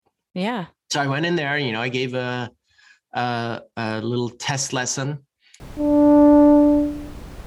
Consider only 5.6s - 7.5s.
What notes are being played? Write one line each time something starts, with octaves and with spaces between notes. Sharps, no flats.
D4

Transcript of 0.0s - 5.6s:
Yeah. So I went in there. You know, I gave a a, a little test lesson,